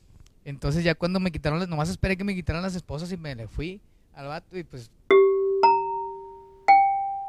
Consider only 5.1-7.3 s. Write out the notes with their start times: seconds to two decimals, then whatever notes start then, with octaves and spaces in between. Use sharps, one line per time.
5.11 G4
5.63 A#5
6.68 G5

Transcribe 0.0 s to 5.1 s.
Entonces ya cuando me quitaron las, nomás esperé que me quitaran las esposas y me le fui al vato y pues